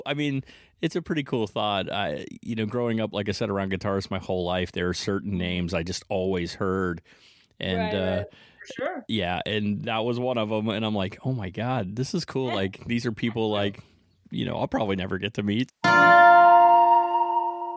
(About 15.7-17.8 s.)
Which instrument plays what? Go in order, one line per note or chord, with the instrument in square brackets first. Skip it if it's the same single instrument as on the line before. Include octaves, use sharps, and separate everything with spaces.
[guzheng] F4 D5 [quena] A#5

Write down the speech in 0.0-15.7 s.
I mean, it's a pretty cool thought. I, you know, growing up, like I said, around guitarists my whole life, there are certain names I just always heard, and Right, uh, right. Sure. yeah, and that was one of them. And I'm like, oh my god, this is cool. Like these are people like, you know, I'll probably never get to meet.